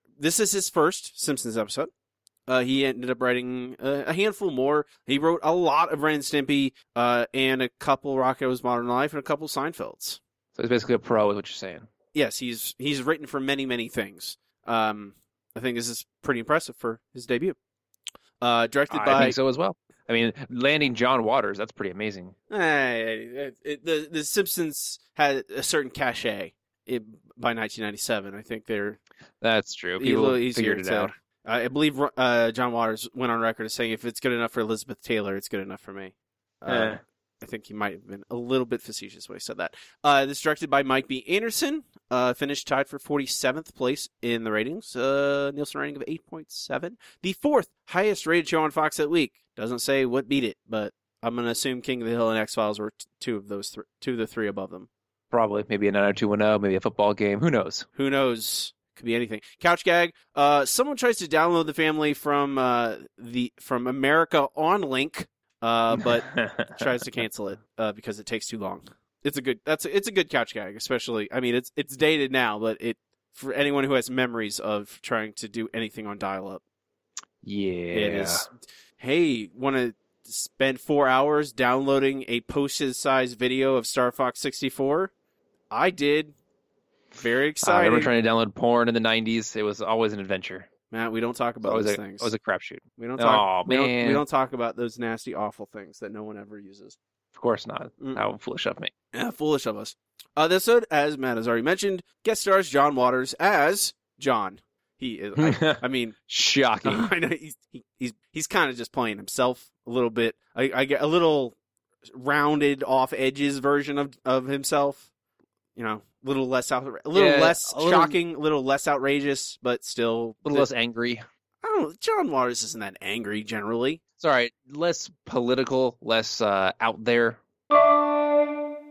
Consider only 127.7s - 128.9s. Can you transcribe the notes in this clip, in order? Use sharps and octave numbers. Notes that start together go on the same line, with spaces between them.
D4 E5 C#6 D6